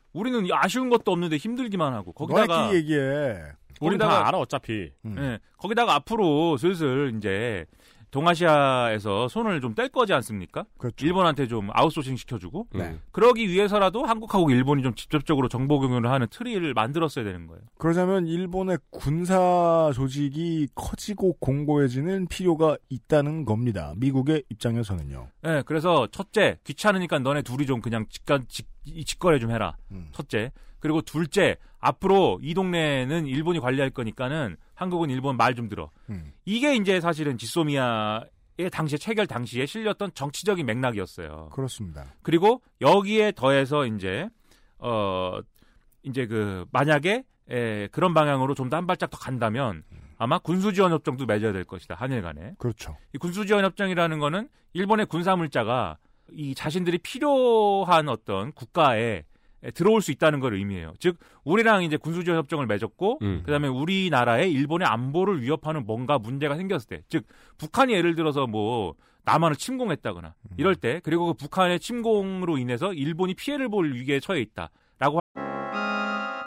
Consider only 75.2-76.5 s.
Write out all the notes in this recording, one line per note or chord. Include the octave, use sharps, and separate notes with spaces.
C#2 C4 C#4 E5
G#3 D#6 F6